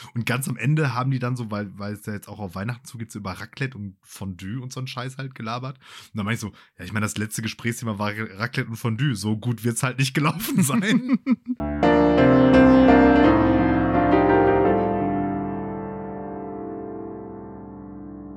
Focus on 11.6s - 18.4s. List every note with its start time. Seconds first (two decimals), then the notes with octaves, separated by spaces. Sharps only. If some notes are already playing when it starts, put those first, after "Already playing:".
Already playing: D2
11.83 F3 A#3 D4
12.17 C3 C4
12.53 C2 C4
12.88 C2 A#3 D4
13.16 D4
13.23 A2 C4 D#4
13.59 F3
13.94 F3 D4 F4
14.11 D#4 G4
14.29 A2 G4 A#4
14.47 D#4 G4
14.65 G3 F4 A4
15.00 D3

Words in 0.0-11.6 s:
Und ganz am Ende haben die dann so, weil, weil es ja jetzt auch auf Weihnachten zugeht, so über Raclette und Fondue und so ein Scheiß halt gelabert. Und dann meinte ich so, ja, ich meine, das letzte Gesprächsthema war Raclette und Fondue. So gut wird es halt nicht gelaufen sein.